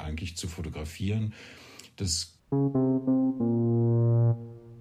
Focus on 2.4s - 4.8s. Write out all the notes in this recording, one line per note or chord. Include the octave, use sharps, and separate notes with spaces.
C#3
C3
C3
A#2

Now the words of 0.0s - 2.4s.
eigentlich zu fotografieren. Das